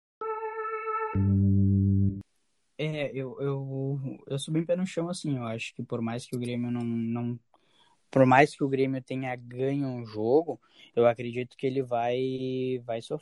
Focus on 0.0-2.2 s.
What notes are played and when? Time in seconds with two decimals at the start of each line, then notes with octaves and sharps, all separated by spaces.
0.21 A4
1.15 G2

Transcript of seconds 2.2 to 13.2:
É, eu, eu, eu sou bem pé no chão, assim, eu acho que por mais que o Grêmio não, não por mais que o Grêmio tenha ganho um jogo, eu acredito que ele vai, vai,